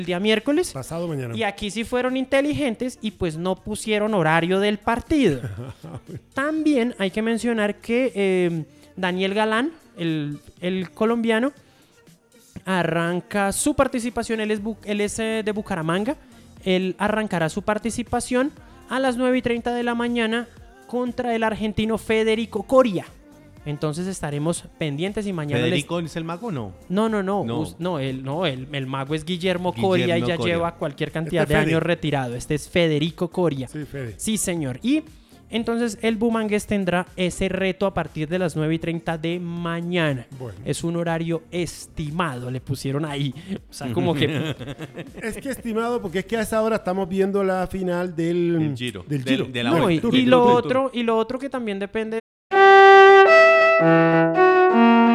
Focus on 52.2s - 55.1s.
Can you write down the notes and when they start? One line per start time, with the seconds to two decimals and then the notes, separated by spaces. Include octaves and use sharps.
52.54 G4
53.29 E5
53.81 E3
54.36 F#4
54.72 A#3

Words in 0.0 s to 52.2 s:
día miércoles. Pasado mañana. Y aquí sí fueron inteligentes y pues no pusieron horario del partido. También hay que mencionar que eh, Daniel Galán, el, el colombiano, arranca su participación, él es, bu- él es, eh, de Bucaramanga, él arrancará su participación a las 9 y 30 de la mañana contra el argentino Federico Coria. Entonces estaremos pendientes y mañana les ¿Federico es el mago o no? no, no, no. No. No, el, no el, el mago es Guillermo, Coria y ya Coria. lleva cualquier cantidad Este de Fede. años retirado. Este es Federico Coria. Sí, Fede. Sí, señor. Y entonces el Bumangues tendrá ese reto a partir de las 9 y 30 de mañana. Bueno. Es un horario estimado, le pusieron ahí. O sea, como que... Es que estimado, porque es que a esa hora estamos viendo la final del, Del Giro. Del Del- Giro. de la No, y, lo otro, y lo otro que también depende